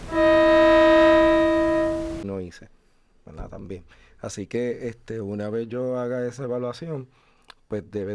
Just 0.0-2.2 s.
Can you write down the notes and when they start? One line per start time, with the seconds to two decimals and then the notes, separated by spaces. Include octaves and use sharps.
0.10 E4 D#5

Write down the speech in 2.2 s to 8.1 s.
no hice, ¿verdad? También. Así que este una vez yo haga esa evaluación, pues debe